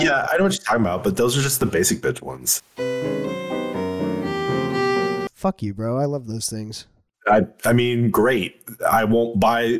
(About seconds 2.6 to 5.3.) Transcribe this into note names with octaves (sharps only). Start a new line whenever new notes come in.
C3 B4
D#3 G#3 C#4
F#3 C5
B3 D#4 G4
F#2 A#4
D#3 F#3 A3 D4
E2 G4
C#3 F3 A3 C4
B2 G4
F#3 A#3